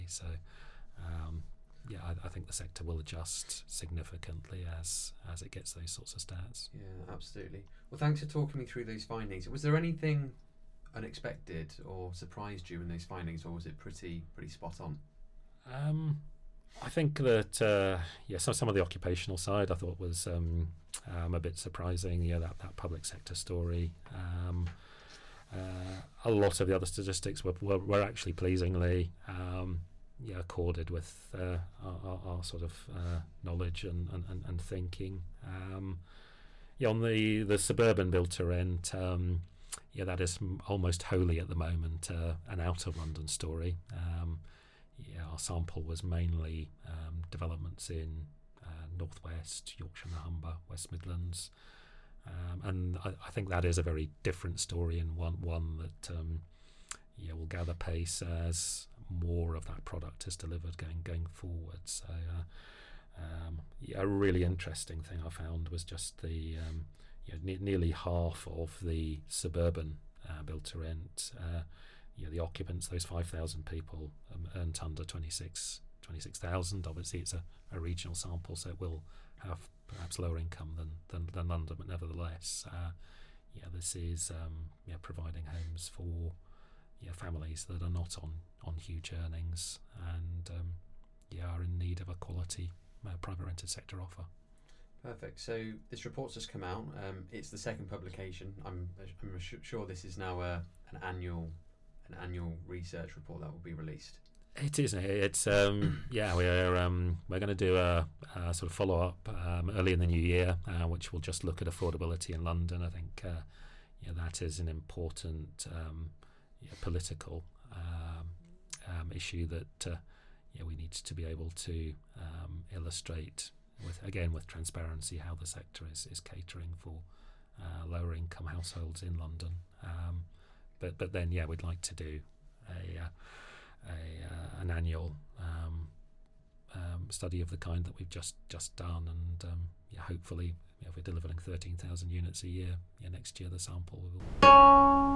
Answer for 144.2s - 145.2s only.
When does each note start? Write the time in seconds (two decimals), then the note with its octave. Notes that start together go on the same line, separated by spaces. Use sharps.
144.42 C#4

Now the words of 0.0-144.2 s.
So, um, yeah, I, I, think the sector will adjust significantly as as it gets those sorts of stats. Yeah, absolutely. Well, thanks for talking me through those findings. Was there anything unexpected or surprised you in those findings, or was it pretty pretty spot on? Um, I think that uh, yeah, some some of the occupational side I thought was um, um, a bit surprising. Yeah, that that public sector story. Um, uh, a lot of the other statistics were were, were actually pleasingly um, yeah accorded with uh, our, our, our, sort of uh, knowledge and, and, and thinking. Um, yeah, on the the suburban build to rent. Um, yeah, that is almost wholly at the moment uh, an out of London story. Um, yeah, our sample was mainly um, developments in uh, northwest Yorkshire and Humber, West Midlands, um, and I, I, think that is a very different story and one one that um, yeah will gather pace as more of that product is delivered going going forward. So. Uh, um, yeah, a really interesting thing I found was just the um, you know, ne- nearly half of the suburban uh, built to rent uh, know, the occupants, those 5,000 people um, earned under 26 26,000. Obviously, it's a, a regional sample, so it will have perhaps lower income than, than, than London, but nevertheless, uh, yeah, this is um, yeah, providing homes for yeah, families that are not on, on huge earnings and um, yeah, are in need of a quality uh, private rented sector offer. Perfect. So this report's just come out. Um, it's the second publication. I'm, I'm sure this is now a, an annual an annual research report that will be released. It is. It's um, yeah. We're um, we're going to do a, a, sort of follow up um, early in the new year, uh, which will just look at affordability in London. I think uh, yeah, that is an important um, yeah, political um, um, issue that uh, yeah, we need to be able to illustrate with again with transparency how the sector is, is catering for uh, lower income households in London. Um, but but then yeah, we'd like to do a, uh, a uh, an annual um, um, study of the kind that we've just just done, and um, yeah, hopefully you know, if we're delivering thirteen thousand units a year, yeah, next year the sample will,